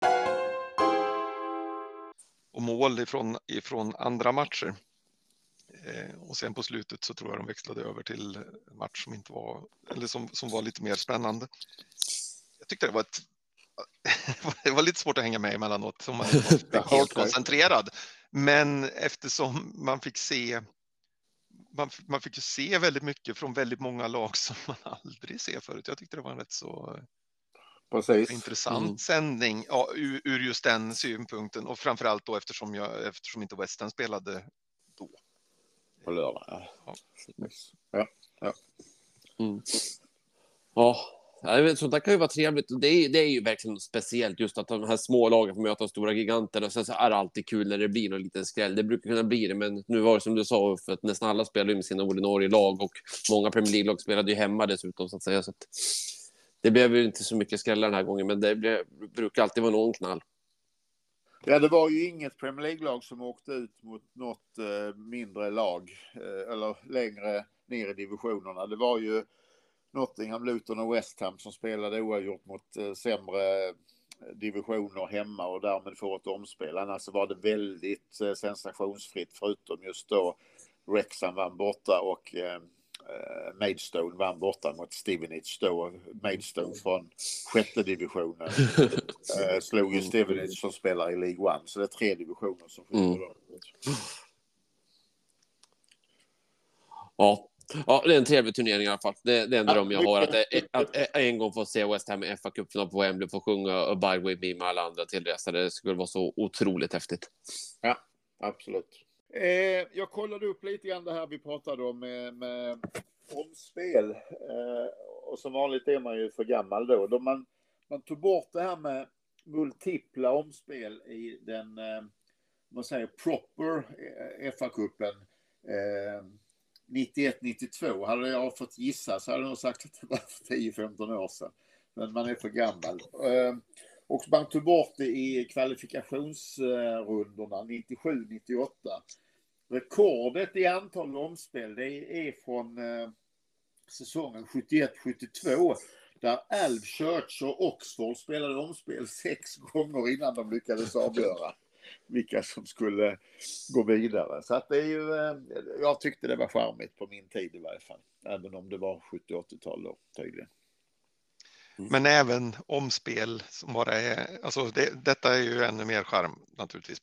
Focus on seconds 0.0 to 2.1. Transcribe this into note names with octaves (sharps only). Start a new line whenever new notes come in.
F#4 B4 F5 F#5 G#5
C5
E4 G4 G#4 C5 G5 C6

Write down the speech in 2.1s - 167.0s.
och mål ifrån, ifrån andra matcher. Eh, och sen på slutet så tror jag de växlade över till en match som inte var, eller som, som var lite mer spännande. Jag tyckte det var ett det var lite svårt att hänga med emellanåt, som man var helt koncentrerad. Men eftersom man fick se man, man fick ju se väldigt mycket från väldigt många lag som man aldrig ser förut. Jag tyckte det var en rätt så Precis. intressant Mm. sändning ja, ur, ur just den synpunkten och framför allt då eftersom, jag, eftersom inte Western spelade då. På lördag, ja. Ja. ja. ja. Mm. Ja, vet, sånt där kan ju vara trevligt. Det är, det är ju verkligen något speciellt just att de här små lagen får möta de stora giganterna. Sen så är det alltid kul när det blir någon liten skräll. Det brukar kunna bli det, men nu var det som du sa, för att nästan alla spelar ju med sina ordinarie lag och många Premier League-lag spelade ju hemma dessutom så att säga. Så att det blev ju inte så mycket skrällar den här gången, men det blev, brukar alltid vara någon knall. Ja, det var ju inget Premier League-lag som åkte ut mot något eh, mindre lag eh, eller längre ner i divisionerna. Det var ju Nottingham, Luton och West Ham som spelade oavgjort mot eh, sämre divisioner hemma och därmed får ett omspel. Annars var det väldigt eh, sensationsfritt förutom just då Wrexham vann borta och eh, eh, Maidstone vann borta mot Stevenage då. Maidstone från sjätte divisionen eh, slog ju Stevenage som spelar i League One. Så det är tre divisioner som skiljer Mm. Ja. Ja, det är en trevlig turnering i alla fall. Det, det enda Ja, dröm jag har, att, mycket. att, att en gång få se West Ham i FA-cupfinal på Wembley, få sjunga Abide with me med alla andra tillresade. Det skulle vara så otroligt häftigt. Ja, absolut. Eh, jag kollade upp lite grann det här vi pratade om med, med omspel. Eh, och som vanligt är man ju för gammal då. då man, man tog bort det här med multipla omspel i den, eh, man säger proper eh, FA-cupen. Eh, 91-92, hade jag fått gissa så hade jag nog sagt att det var för 10-15 år sedan. Men man är för gammal. Ehm, och man tog bort det i kvalifikationsrundorna 97-98. Rekordet i antal omspel det är från eh, säsongen 71-72 där Alvchurch och Oxford spelade omspel sex gånger innan de lyckades avgöra vilka som skulle gå vidare. Så att det är ju, eh, jag tyckte det var charmigt på min tid i varje fall. Även om det var 70-80-tal då tydligen. Mm. Men även omspel som bara är, alltså det, detta är ju ännu mer charm naturligtvis,